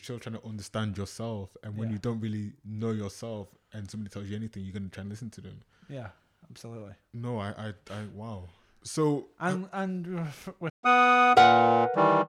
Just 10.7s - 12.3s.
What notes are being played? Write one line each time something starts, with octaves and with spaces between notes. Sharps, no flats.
B3 F#5 D#6
A#2 A#4 B4 F#5
D#3 E3 G3